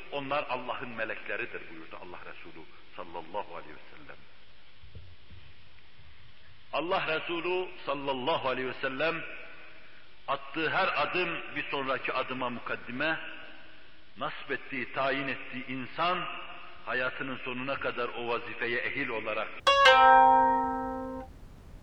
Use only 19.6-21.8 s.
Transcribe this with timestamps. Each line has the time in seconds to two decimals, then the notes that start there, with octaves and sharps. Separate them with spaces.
19.67 C#5
19.85 C4 A#4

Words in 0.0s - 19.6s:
Onlar Allah'ın melekleridir buyurdu Allah Resulü sallallahu aleyhi ve sellem. Allah Resulü sallallahu aleyhi ve sellem attığı her adım bir sonraki adıma mukaddime, nasip ettiği, tayin ettiği insan hayatının sonuna kadar o vazifeye ehil olarak